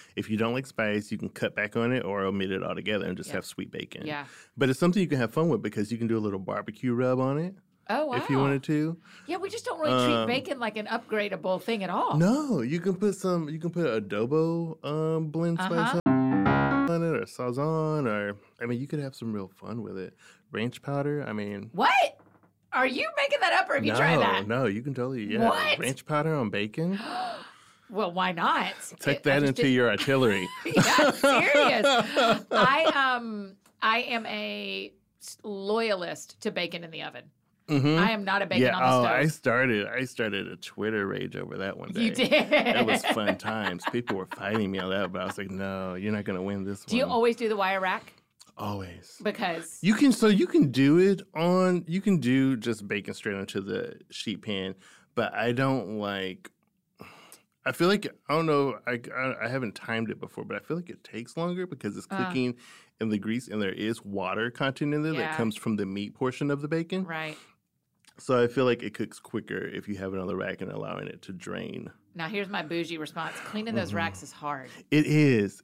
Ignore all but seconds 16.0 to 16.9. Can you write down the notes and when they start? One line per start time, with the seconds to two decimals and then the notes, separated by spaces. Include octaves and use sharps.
16.06 C3
16.31 G2
16.46 C#2
16.71 C#4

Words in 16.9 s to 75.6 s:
on it, or sazon, or I mean, you could have some real fun with it. Ranch powder. I mean, What? Are you making that up or have you no, tried that? no, you can totally yeah. What? Ranch powder on bacon. Well, why not? Take It- that into your artillery. yeah, serious. I um I am a loyalist to bacon in the oven. Mm-hmm. I am not a bacon Yeah. on the Oh, stove. I started. I started a Twitter rage over that one day. you did. It was fun times. People were fighting me on that, but I was like, "No, you're not going to win this one. Do you always do the wire rack? always. Because You can so you can do it on you can do just bacon straight onto the sheet pan, but I don't like. I feel like I don't know. I, I I haven't timed it before, but I feel like it takes longer because it's uh. cooking in the grease, and there is water content in there Yeah. that comes from the meat portion of the bacon. right So I feel like it cooks quicker if you have it on the rack and allowing it to drain. now, here's my bougie response: cleaning those Mm-hmm. racks is hard. It is.